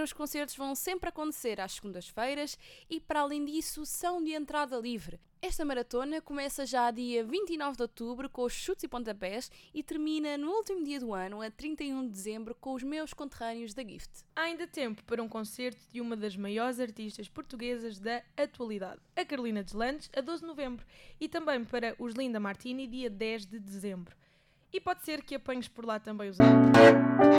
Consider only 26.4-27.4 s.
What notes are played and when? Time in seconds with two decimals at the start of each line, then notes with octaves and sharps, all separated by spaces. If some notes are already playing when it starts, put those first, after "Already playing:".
Already playing: B2 A3 C#4
26.74 A2
27.19 D4 G4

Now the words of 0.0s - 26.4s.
os concertos vão sempre acontecer às segundas-feiras e, para além disso, são de entrada livre. Esta maratona começa já dia 29 de outubro com os chutes e pontapés e termina no último dia do ano, a 31 de dezembro, com os meus conterrâneos da Gift. Há ainda tempo para um concerto de uma das maiores artistas portuguesas da atualidade, a Carolina Deslandes, a 12 de novembro, e também para os Linda Martini, dia 10 de dezembro. E pode ser que apanhes por lá também os